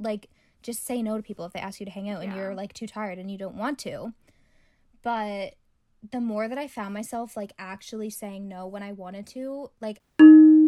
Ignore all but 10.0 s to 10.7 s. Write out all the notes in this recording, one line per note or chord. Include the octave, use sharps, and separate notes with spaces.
D#4